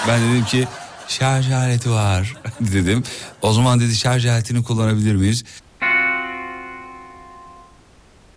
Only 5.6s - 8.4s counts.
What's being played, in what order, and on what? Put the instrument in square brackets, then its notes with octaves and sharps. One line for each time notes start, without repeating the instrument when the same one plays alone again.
[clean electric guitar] C4 F4 F#4